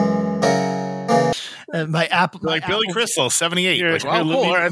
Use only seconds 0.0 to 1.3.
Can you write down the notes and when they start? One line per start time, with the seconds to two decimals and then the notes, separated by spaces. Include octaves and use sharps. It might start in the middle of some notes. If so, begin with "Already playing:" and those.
Already playing: F#2 E3 G#3
0.42 C#3 F#3 C#4 E4 A#4
1.09 C#3 E3 A#3